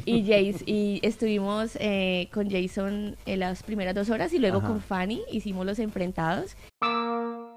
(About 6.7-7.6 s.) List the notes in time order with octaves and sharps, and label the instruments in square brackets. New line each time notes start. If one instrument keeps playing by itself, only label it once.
[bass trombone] A#3 [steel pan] D6 E6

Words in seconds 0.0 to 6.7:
Y, Jace, y estuvimos eh, con Jason en las primeras dos horas y luego Ajá. con Fanny hicimos los enfrentados